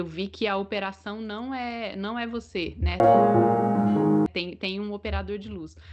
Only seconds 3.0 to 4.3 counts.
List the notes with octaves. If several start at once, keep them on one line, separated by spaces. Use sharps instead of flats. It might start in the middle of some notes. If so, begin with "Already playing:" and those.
Already playing: A#2 C#5 F5
G#3
A#2
G#3
G#2
D#3 G#3